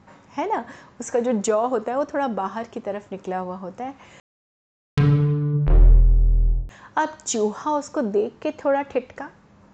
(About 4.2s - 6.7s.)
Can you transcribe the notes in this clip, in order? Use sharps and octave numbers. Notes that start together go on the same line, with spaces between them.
D3
E1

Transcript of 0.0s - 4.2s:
है ना? उसका जो जॉ होता है, वो थोड़ा बाहर की तरफ़ निकला हुआ होता है।